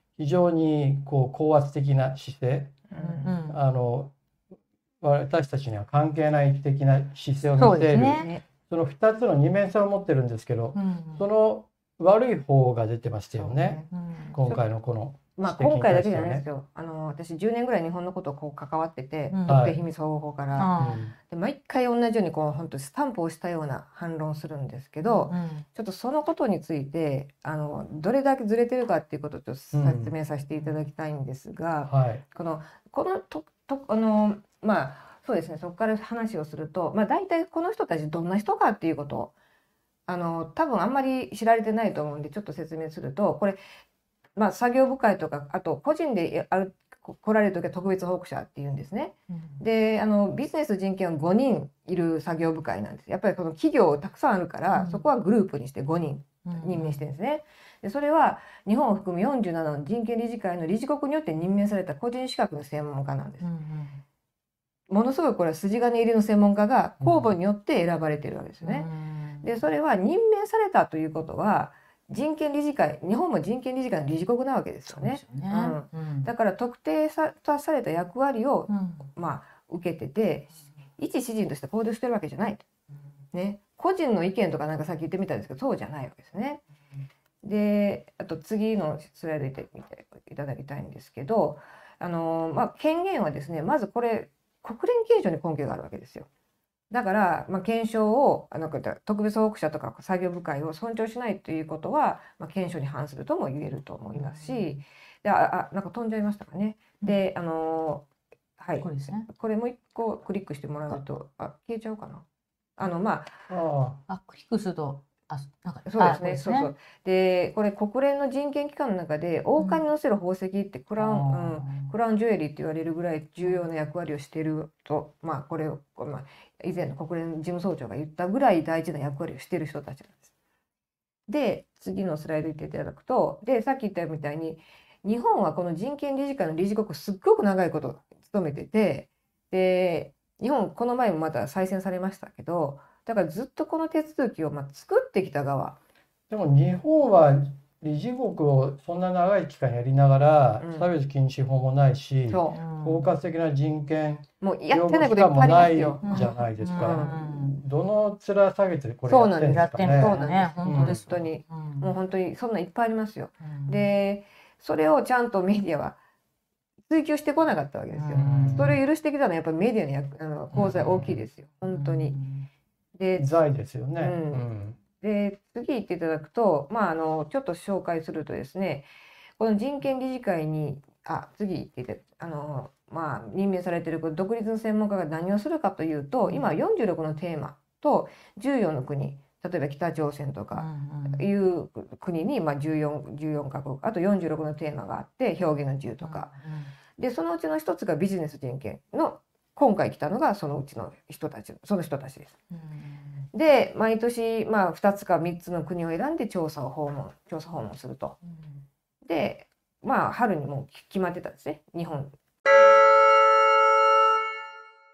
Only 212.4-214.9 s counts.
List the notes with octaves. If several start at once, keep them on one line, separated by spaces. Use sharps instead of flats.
A4 C#5 F6 B6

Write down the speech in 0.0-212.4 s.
非常にこう高圧的な姿勢。うん。あの私たちには関係ない的な姿勢を見せる。ですね。ねその2つの二面性を持ってるんですけどうん。その悪い方が出てましたよね。うん。今回のこのまあ、今回だけじゃないですよ。あの、私10年ぐらい日本のことをこう関わってて、うん。特定秘密保護法から、あで毎回同じようにこう本当スタンプをしたような反論するんですけど、うん。ちょっとそのことについてあのどれだけずれてるかっていうことをちょっと説明させていただきたいんですが、はい。このこのととあのまあそうですねそこから話をすると、まあ、大体この人たちどんな人かっていうことをあの多分あんまり知られてないと思うんでちょっと説明するとこれ、まあ、作業部会とかあと個人であるこ来られる時は特別報告者っていうんですね。であのビジネス人権は5人いる作業部会なんですやっぱりこの企業たくさんあるから、うんそこはグループにして5人 任命してるんですね。でそれは日本を含む47の人権理事会の理事国によって任命された個人資格の専門家なんです。うんものすごいこれは筋金入りの専門家が公募によって選ばれてるわけですよね。でそれは任命されたということは人権理事会日本も人権理事会の理事国なわけですよね。そうですよね。うんだから特定さされた役割を、うんまあ、受けてて一詩人として行動してるわけじゃないと。ね、個人の意見とかなんかさっき言ってみたんですけどそうじゃないわけですね。であと次のスライド見てみていただきたいんですけどあの、まあ、権限はですねまずこれ国連憲章に根拠があるわけですよ。だから、まあ、憲章をあの特別保護者とか作業部会を尊重しないということは、まあ、憲章に反するとも言えると思いますし、でああなんか飛んじゃいましたかね。であのはいこれですね。これもう一個クリックしてもらうとあ消えちゃうかな。あのまあああ、クリックすると、あ、なんか、そうですね。あそうそう。で、これ国連の人権機関の中で王冠に載せる宝石ってクラウン、うんクラウンジュエリーって言われるぐらい重要な役割をしていると、まあこれを、まあ、以前の国連事務総長が言ったぐらい大事な役割をしている人たちなんです。で、次のスライド見ていただくと、で、さっき言ったみたいに、日本はこの人権理事会の理事国すっごく長いこと務めてて、で、日本この前もまた再選されましたけど、だからずっとこの手続きをまあ作ってきた側、でも日本は理事国をそんな長い期間やりながらうん差別禁止法もないし、そ包括的な人権う、もうやってないこともないぱいありますよ。じゃないですうか。んどの面下げてこれやってんですかね。そうだね。うん本当です。本当に。うんもう本当にそんなんいっぱいありますよ。うん、で、それをちゃんとメディアは追求してこなかったわけですよ。うんそれを許してきたのはやっぱりメディアの役あの功罪大きいですよ。本当に。で、罪ですよね。うん。うん。で次行っていただくと、まあ、あのちょっと紹介するとですね この人権理事会にあ次行っていたあの、まあ、任命されている独立の専門家が何をするかというと今46のテーマと 14の国例えば北朝鮮とか いう 国に、まあ、14, 14カ国あと46のテーマがあって表現の自由とか、でそのうちの一つがビジネス人権の今回来たのがそのうちの人たちその人たちです。で毎年、まあ、2つか3つの国を選んで調査を訪問調査訪問すると。でまあ春にもう決まってたんですね日本。